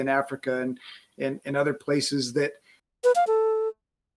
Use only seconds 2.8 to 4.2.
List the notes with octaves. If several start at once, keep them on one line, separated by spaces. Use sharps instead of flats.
B4
F5
A4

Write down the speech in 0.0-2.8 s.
and Africa and, and, and other places that